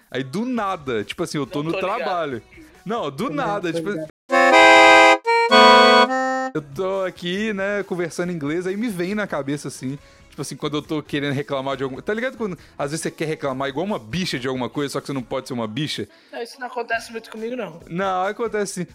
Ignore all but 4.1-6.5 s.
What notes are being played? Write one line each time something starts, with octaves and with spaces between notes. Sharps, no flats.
C4 F4 C5 C#5
E4 G#4 C5 G5 D#6
A#4
A3 B3 B4 C5 C#6
C4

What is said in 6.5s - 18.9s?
eu tô aqui, né, conversando inglês, aí me vem na cabeça assim, tipo assim, quando eu tô querendo reclamar de alguma. Tá ligado quando às vezes você quer reclamar igual uma bicha de alguma coisa, só que você não pode ser uma bicha? Não, isso não acontece muito comigo, não. Não, acontece assim.